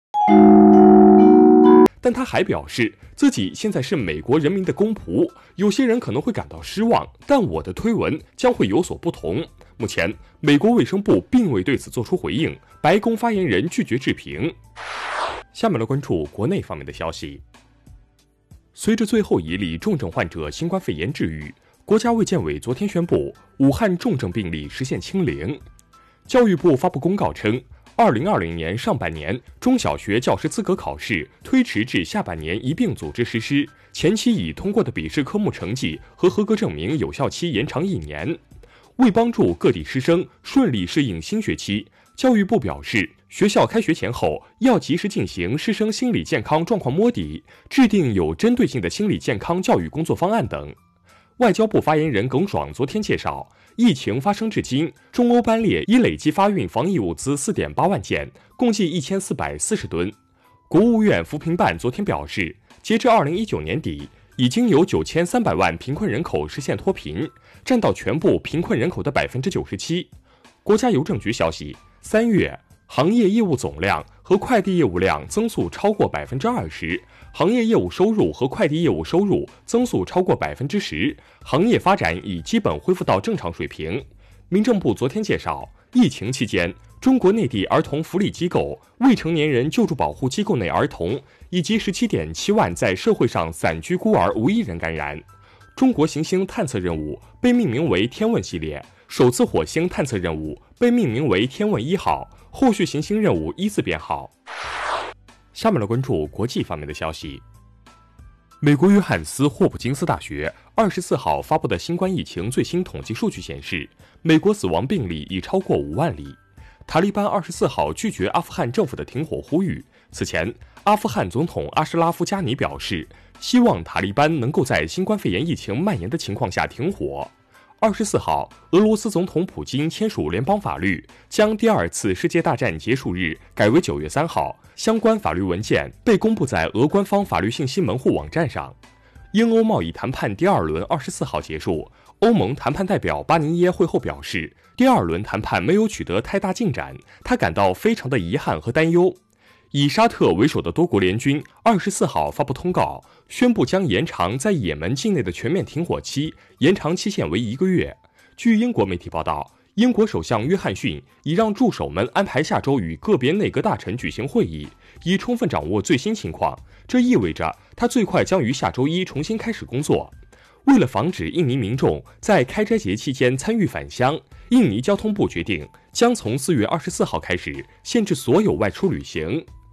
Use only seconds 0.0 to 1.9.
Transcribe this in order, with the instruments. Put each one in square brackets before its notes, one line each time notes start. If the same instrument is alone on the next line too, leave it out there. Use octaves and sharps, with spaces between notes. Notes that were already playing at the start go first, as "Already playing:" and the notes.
[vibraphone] G#5
F#5
G#3 D#4 F#4 F5
G#3 D#4 F#4 F#5
A#3 D#4 F#4
A#3 D#4 F#4 B5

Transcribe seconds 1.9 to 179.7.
但他还表示，自己现在是美国人民的公仆。有些人可能会感到失望，但我的推文将会有所不同。目前，美国卫生部并未对此作出回应，白宫发言人拒绝置评。下面来关注国内方面的消息。随着最后一例重症患者新冠肺炎治愈，国家卫健委昨天宣布，武汉重症病例实现清零。教育部发布公告称。二零二零年上半年，中小学教师资格考试推迟至下半年一并组织实施，前期已通过的笔试科目成绩和合格证明有效期延长一年。为帮助各地师生顺利适应新学期，教育部表示，学校开学前后要及时进行师生心理健康状况摸底，制定有针对性的心理健康教育工作方案等。外交部发言人耿爽昨天介绍，疫情发生至今，中欧班列已累计发运防疫物资四点八万件，共计一千四百四十吨。国务院扶贫办昨天表示，截至二零一九年底，已经有九千三百万贫困人口实现脱贫，占到全部贫困人口的百分之九十七。国家邮政局消息，三月。行业业务总量和快递业务量增速超过百分之二十，行业业务收入和快递业务收入增速超过百分之十，行业发展已基本恢复到正常水平。民政部昨天介绍，疫情期间，中国内地儿童福利机构、未成年人救助保护机构内儿童以及十七点七万在社会上散居孤儿无一人感染。中国行星探测任务被命名为“天问”系列。首次火星探测任务被命名为“天问一号”，后续行星任务依次编号。下面来关注国际方面的消息。美国约翰斯霍普金斯大学二十四号发布的新冠疫情最新统计数据显示，美国死亡病例已超过五万例。塔利班二十四号拒绝阿富汗政府的停火呼吁。此前，阿富汗总统阿什拉夫·加尼表示，希望塔利班能够在新冠肺炎疫情蔓延的情况下停火。二十四号，俄罗斯总统普京签署联邦法律，将第二次世界大战结束日改为九月三号。相关法律文件被公布在俄官方法律信息门户网站上。英欧贸易谈判第二轮二十四号结束，欧盟谈判代表巴尼耶会后表示，第二轮谈判没有取得太大进展，他感到非常的遗憾和担忧。以沙特为首的多国联军二十四号发布通告，宣布将延长在也门境内的全面停火期，延长期限为一个月。据英国媒体报道，英国首相约翰逊已让助手们安排下周与个别内阁大臣举行会议，以充分掌握最新情况。这意味着他最快将于下周一重新开始工作。为了防止印尼民众在开斋节期间参与返乡，印尼交通部决定将从四月二十四号开始限制所有外出旅行。